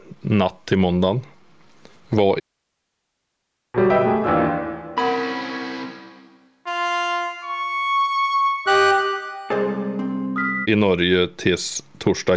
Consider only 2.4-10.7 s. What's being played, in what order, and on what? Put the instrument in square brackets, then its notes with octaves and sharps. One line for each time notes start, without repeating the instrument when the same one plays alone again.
[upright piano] B2 F#3 G3
G4 B4 D#5 E5 G5
A3 G#4
D#2 E3 D4 F4 E6
[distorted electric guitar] C4 E4 [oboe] C#4 [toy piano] A#4 F#5 [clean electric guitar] B5
[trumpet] F4
C#6
[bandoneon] G4 F#6 [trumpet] D#5
[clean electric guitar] C2 [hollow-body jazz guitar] G#3 A4 D5 [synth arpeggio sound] G#4 C5 D#5
[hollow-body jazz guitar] C4
[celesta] D#6 F6 B6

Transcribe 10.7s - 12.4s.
i Norge tills torsdag